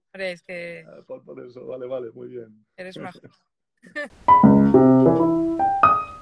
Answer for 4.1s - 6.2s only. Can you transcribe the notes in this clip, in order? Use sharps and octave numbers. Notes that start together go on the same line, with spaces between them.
B5
C#2
C3
E3
E4
G5
D#6